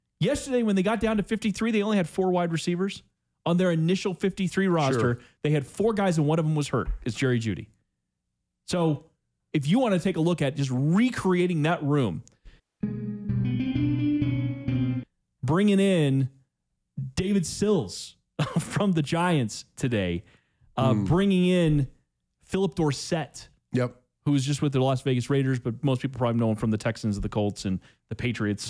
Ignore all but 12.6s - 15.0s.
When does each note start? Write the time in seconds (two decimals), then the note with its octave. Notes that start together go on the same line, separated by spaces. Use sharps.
12.83 B2 G#3
13.29 B2 G3
13.45 B3
13.60 C4
13.75 B2 D4
13.99 D4
14.21 B2 C#4
14.68 B2 C4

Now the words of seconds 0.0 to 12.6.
yesterday when they got down to 53, they only had four wide receivers. On their initial 53 roster, Sure. they had four guys and one of them was hurt. It's Jerry Jeudy. So if you want to take a look at just recreating that room,